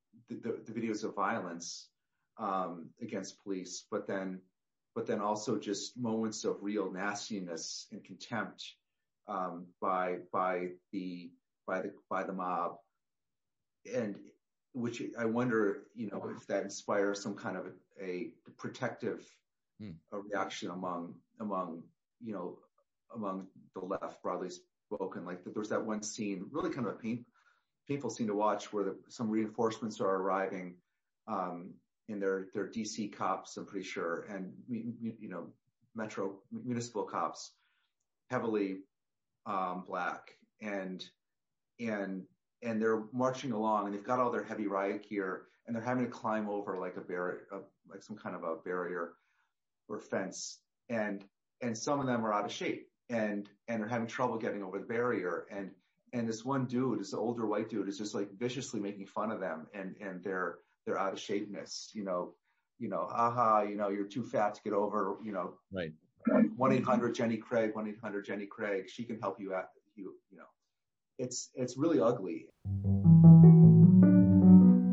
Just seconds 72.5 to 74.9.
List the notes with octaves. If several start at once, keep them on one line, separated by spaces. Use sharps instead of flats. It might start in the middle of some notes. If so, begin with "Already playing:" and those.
G2
G2
E3
E3
F#4
A2
F#3
D4
G2
F#3
B3